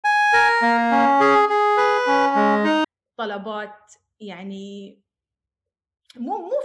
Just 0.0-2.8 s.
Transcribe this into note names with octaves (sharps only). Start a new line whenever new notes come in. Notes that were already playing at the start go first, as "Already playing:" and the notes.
G#5
A#4
A#3
C#4
G#4
G#4
B4
C#4
G#3
D#4